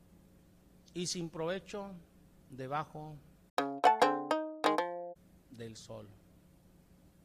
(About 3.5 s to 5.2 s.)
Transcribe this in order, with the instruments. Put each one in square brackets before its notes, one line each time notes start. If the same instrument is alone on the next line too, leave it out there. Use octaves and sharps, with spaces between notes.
[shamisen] C#3
A3 F#5 A5
D3 C4 G#4
D#4
D#3 G#3
F3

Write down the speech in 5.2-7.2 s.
del sol.